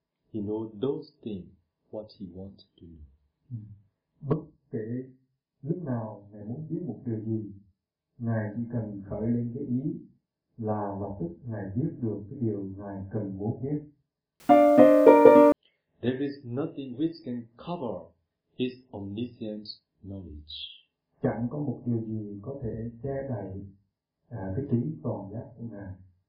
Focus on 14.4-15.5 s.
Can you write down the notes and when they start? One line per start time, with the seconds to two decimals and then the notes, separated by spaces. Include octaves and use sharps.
14.49 D4 D5 F5
14.78 D4 C5 D#5
15.06 D4 A#4 D5
15.25 A#4 D5
15.35 D4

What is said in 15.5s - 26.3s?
There is nothing which can cover his omniscient knowledge. Chẳng có một điều gì có thể che đậy à, cái trí toàn giác của ngài